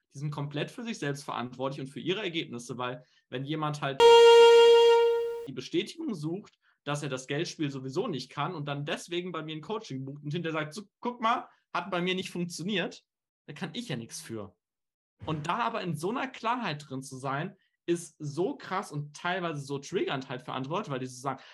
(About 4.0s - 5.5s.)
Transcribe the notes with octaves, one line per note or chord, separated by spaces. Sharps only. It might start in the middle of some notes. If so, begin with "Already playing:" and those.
Already playing: A#4